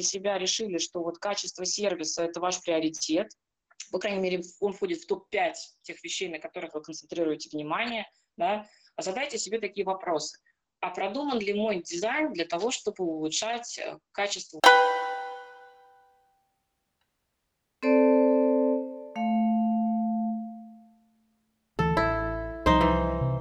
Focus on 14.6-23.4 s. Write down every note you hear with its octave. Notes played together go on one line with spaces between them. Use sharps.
B4 G5
C4 A4 C5 D5 A5
A3 F5
D2 E3 A4
A1 E4
C2 F3 G3 D#4 C5
E3
C3